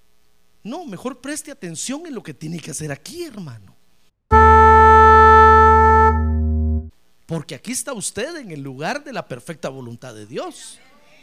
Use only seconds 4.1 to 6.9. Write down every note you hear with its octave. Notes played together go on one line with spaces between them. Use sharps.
D#2 A4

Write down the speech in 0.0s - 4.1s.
No, mejor preste atención en lo que tiene que hacer aquí, hermano.